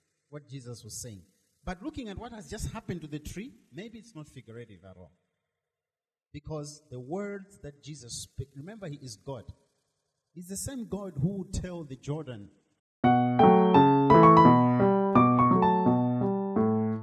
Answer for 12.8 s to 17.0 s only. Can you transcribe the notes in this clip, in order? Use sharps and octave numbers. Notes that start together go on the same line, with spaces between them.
B2 F#5
F#3 A3 G5
C#3 A5
E3 A3 B5
C#6
B5
B2
G3
B2 D6
C#6
F#3 A3
A5
B2
G3
A2